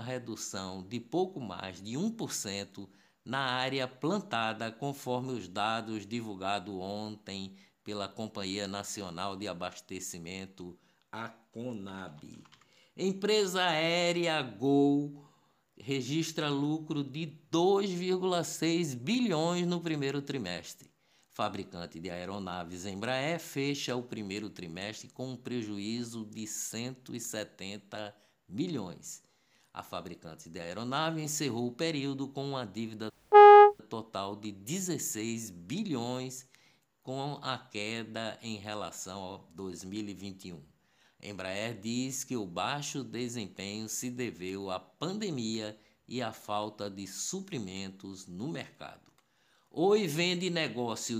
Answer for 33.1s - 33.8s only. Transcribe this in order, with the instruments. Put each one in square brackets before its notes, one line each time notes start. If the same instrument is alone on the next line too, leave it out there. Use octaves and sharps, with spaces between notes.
[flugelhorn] G#4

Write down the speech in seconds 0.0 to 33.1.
redução de pouco mais de 1% na área plantada, conforme os dados divulgados ontem pela Companhia Nacional de Abastecimento, a CONAB. Empresa aérea Gol registra lucro de 2,6 bilhões no primeiro trimestre. Fabricante de aeronaves Embraer fecha o primeiro trimestre com um prejuízo de 170 milhões. A fabricante de aeronave encerrou o período com uma dívida